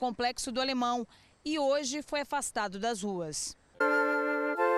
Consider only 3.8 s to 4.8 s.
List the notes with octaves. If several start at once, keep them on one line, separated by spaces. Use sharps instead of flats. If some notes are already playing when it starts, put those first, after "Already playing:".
Already playing: D4 A4 C5 F6
F4 A4 C5 A5